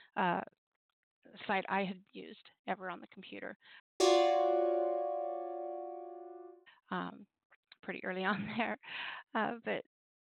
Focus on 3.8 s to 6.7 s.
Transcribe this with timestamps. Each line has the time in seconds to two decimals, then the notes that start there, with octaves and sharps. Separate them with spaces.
4.00 F4 F#4 C#5 D5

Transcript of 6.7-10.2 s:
Um, pretty early on there, uh, but